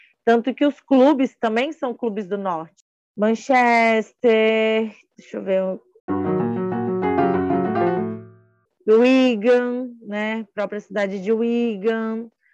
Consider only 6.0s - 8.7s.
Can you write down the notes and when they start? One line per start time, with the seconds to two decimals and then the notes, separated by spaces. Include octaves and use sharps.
6.08 G2 F#4
6.24 D#3 F#3
6.40 A#2
6.56 F#3
6.72 A#2 F#4
6.87 F#3
7.02 F#2 F#4 G#4
7.18 C#3 F#3 F4 G4
7.34 F#2 F#4
7.49 C#3 F#3 F4
7.65 A2 F#4
7.75 F4 G4
7.81 F3
7.87 F#4
7.97 A2